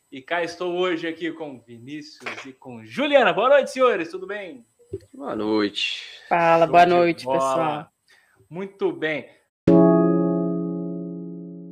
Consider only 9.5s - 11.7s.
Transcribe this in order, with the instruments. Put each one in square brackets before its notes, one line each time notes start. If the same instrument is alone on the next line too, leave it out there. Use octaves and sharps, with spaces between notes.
[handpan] F3 C#4 E4 G#4 C#5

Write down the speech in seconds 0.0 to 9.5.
E cá estou hoje aqui com Vinícius e com Juliana. Boa noite, senhores. Tudo bem? Boa noite. Fala, Show boa noite, pessoal. Muito bem.